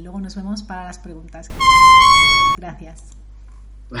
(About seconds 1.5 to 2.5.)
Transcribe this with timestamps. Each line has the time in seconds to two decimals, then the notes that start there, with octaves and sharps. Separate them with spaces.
1.61 C6
2.00 C#6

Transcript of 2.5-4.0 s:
Gracias.